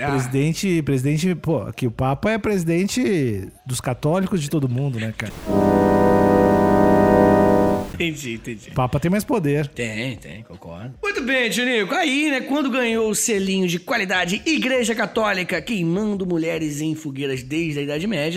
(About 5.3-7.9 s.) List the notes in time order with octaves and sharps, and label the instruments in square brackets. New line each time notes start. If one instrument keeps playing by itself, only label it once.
[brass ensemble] G2 E3 G#3 B3 D4 D#4